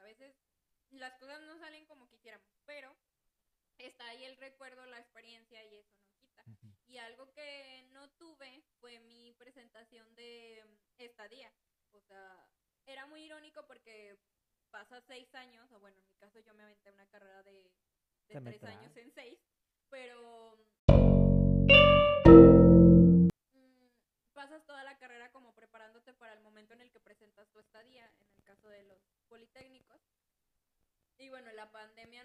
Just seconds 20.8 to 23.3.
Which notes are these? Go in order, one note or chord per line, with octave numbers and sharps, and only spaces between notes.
F#1
C#5 D5
F1 F2 E4 A#4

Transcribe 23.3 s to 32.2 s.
mm, pasas toda la carrera como preparándote para el momento en el que presentas tu estadía, en el caso de los politécnicos. Y bueno, la pandemia